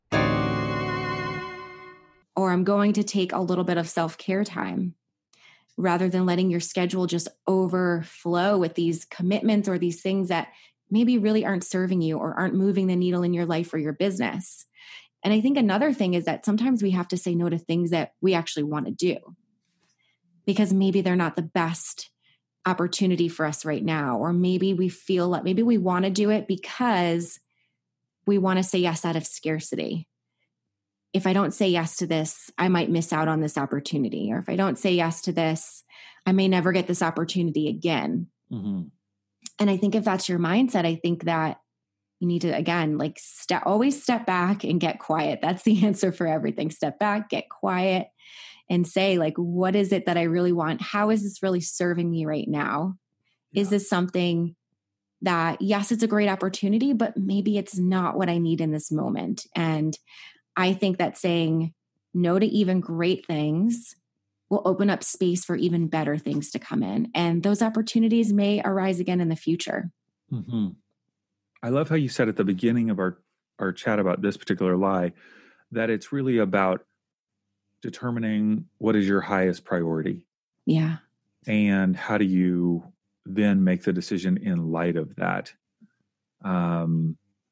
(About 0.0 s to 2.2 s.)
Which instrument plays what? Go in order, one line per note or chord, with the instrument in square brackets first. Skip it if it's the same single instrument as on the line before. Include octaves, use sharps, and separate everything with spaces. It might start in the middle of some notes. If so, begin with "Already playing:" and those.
[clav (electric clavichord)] A1 D2 C4 [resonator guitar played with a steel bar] D#4 C#5 D5 [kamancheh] F#4 C6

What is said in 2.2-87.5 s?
Or I'm going to take a little bit of self care time rather than letting your schedule just overflow with these commitments or these things that maybe really aren't serving you or aren't moving the needle in your life or your business. And I think another thing is that sometimes we have to say no to things that we actually want to do because maybe they're not the best opportunity for us right now. Or maybe we feel like maybe we want to do it because we want to say yes out of scarcity. If I don't say yes to this, I might miss out on this opportunity. Or if I don't say yes to this, I may never get this opportunity again. Mm-hmm. And I think if that's your mindset, I think that you need to, again, like step, always step back and get quiet. That's the answer for everything. Step back, get quiet, and say, like, what is it that I really want? How is this really serving me right now? Yeah. Is this something that yes, it's a great opportunity, but maybe it's not what I need in this moment. And I think that saying no to even great things will open up space for even better things to come in. And those opportunities may arise again in the future. Mm-hmm. I love how you said at the beginning of our, our chat about this particular lie that it's really about determining what is your highest priority. Yeah. And how do you then make the decision in light of that. Um,